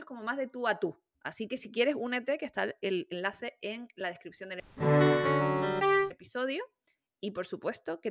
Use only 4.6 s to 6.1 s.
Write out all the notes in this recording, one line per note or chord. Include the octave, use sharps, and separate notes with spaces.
B2 D3
F#4
C#4
F#3
G3
G4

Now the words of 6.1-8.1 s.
episodio. Y por supuesto que